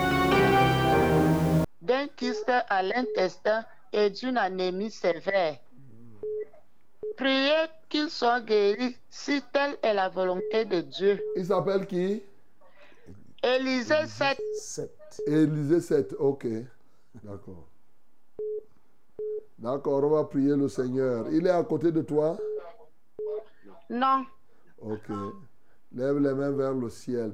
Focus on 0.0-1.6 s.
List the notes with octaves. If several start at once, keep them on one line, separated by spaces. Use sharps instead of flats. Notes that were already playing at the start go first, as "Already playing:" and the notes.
Already playing: D2 C#3 F3 F#4 F#5
F#4 F#5
C2 C3 E3 G4 G5
E2 C3 D#3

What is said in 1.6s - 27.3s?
d'un kyste à l'intestin et d'une anémie sévère. Priez qu'il soit guéri si telle est la volonté de Dieu. Il s'appelle qui? Élisée 7. Élisée 7, ok. D'accord. D'accord, on va prier le Seigneur. Il est à côté de toi? Non. Ok. Lève les mains vers le ciel.